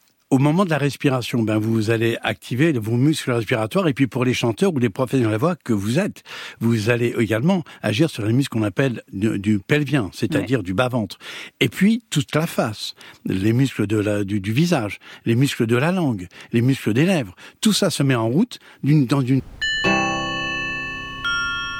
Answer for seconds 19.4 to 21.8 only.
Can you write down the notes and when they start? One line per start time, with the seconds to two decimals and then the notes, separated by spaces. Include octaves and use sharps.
19.62 A6 F#7
19.84 C3 E3 G3 C#6 E7
21.25 F6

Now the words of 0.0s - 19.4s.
au moment de la respiration, ben vous allez activer vos muscles respiratoires et puis pour les chanteurs ou les professionnels de la voix que vous êtes, vous allez également agir sur les muscles qu'on appelle du, du pelvien, c'est-à-dire du bas-ventre. Et puis toute la face, les muscles de la, du, du visage, les muscles de la langue, les muscles des lèvres, tout ça se met en route d'une, dans une